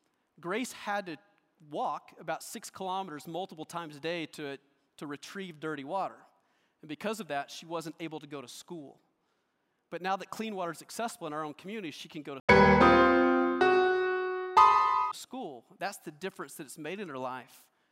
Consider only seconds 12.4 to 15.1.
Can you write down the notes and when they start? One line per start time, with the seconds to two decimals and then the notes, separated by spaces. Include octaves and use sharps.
12.49 D#1 G3 B4 G#6 C#7
12.80 C4 F4 D#6
13.61 F#4
14.57 A5 B5 C6 D#6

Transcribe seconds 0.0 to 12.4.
Grace had to walk about six kilometers multiple times a day to, to retrieve dirty water. And because of that, she wasn't able to go to school. But now that clean water is accessible in our own community, she can go to